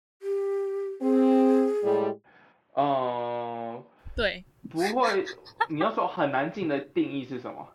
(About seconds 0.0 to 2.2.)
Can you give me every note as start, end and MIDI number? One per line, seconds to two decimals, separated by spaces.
0.22 0.91 67
1.02 1.67 60
1.02 1.94 68
1.83 2.09 45
1.83 2.09 55
1.83 2.09 56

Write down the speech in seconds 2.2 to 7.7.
呃。对，不会。你要说很难进的定义是什么？